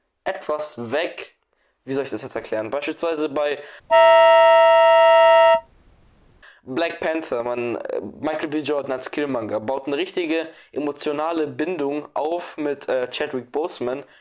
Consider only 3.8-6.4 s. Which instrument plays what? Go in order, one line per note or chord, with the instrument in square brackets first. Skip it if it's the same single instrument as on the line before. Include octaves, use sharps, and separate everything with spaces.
[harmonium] E5 A#5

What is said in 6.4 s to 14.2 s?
Black Panther, man, äh, Michael B. Jordan als Killmonger baut eine richtige emotionale Bindung auf mit äh, Chadwick Boseman